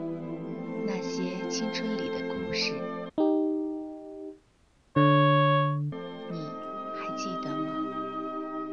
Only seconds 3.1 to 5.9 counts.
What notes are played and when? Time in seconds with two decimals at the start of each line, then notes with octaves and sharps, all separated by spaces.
3.18 D#4 G4
4.96 D3 C#5